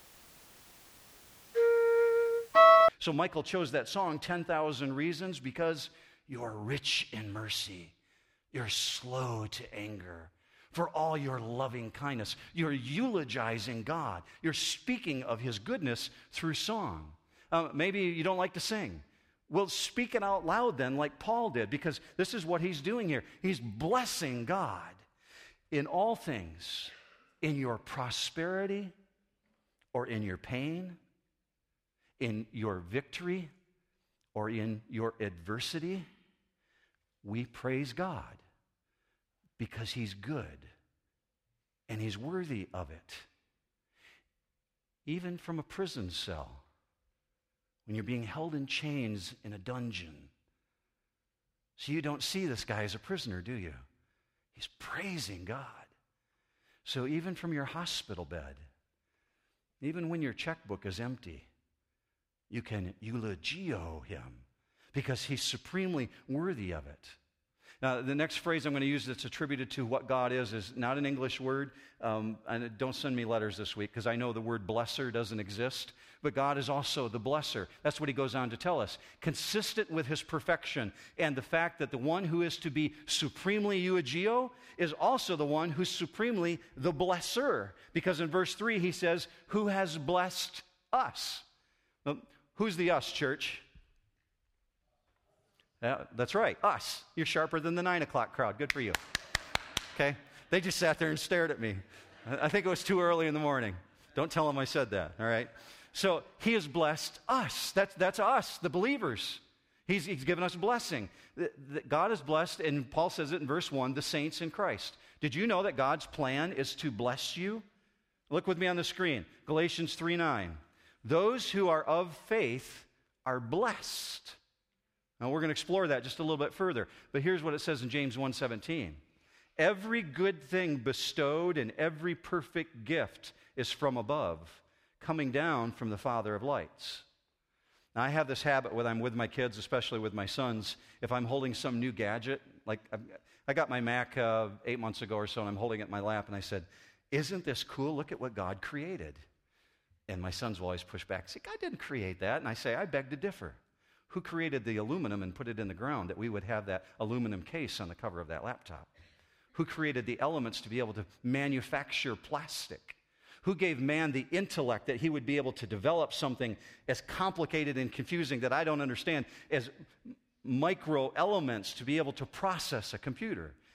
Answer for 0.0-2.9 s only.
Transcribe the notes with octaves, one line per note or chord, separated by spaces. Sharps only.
A#4
E5 C#6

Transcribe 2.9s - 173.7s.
So Michael chose that song, 10,000 Reasons, because you're rich in mercy, you're slow to anger. For all your loving kindness. You're eulogizing God. You're speaking of His goodness through song. Uh, maybe you don't like to sing. Well, speak it out loud then, like Paul did, because this is what he's doing here. He's blessing God in all things in your prosperity or in your pain, in your victory or in your adversity, we praise God. because he's good and he's worthy of it. Even from a prison cell, when you're being held in chains in a dungeon. So you don't see this guy as a prisoner, do you? He's praising God. So even from your hospital bed, even when your checkbook is empty, you can eulogio him because he's supremely worthy of it. Now, the next phrase I'm going to use that's attributed to what God is is not an English word. Um, and don't send me letters this week because I know the word blesser doesn't exist. But God is also the blesser. That's what he goes on to tell us. Consistent with his perfection and the fact that the one who is to be supremely eulogio is also the one who's supremely the blesser. Because in verse 3 he says, Who has blessed us? Well, who's the us, church? Yeah, that's right, us. You're sharper than the nine o'clock crowd. Good for you. Okay? They just sat there and stared at me. I think it was too early in the morning. Don't tell them I said that, all right? So he has blessed us. That's, that's us, the believers. He's, he's given us blessing. God has blessed, and Paul says it in verse 1, the saints in Christ. Did you know that God's plan is to bless you? Look with me on the screen. Galatians 3 9. Those who are of faith are blessed. Now we're going to explore that just a little bit further. But here's what it says in James 1:17. Every good thing bestowed and every perfect gift is from above, coming down from the Father of lights. Now, I have this habit when I'm with my kids, especially with my sons, if I'm holding some new gadget, like I got my Mac uh, eight months ago or so, and I'm holding it in my lap, and I said, Isn't this cool? Look at what God created. And my sons will always push back say, God didn't create that. And I say, I beg to differ. Who created the aluminum and put it in the ground that we would have that aluminum case on the cover of that laptop? Who created the elements to be able to manufacture plastic? Who gave man the intellect that he would be able to develop something as complicated and confusing that I don't understand as micro elements to be able to process a computer?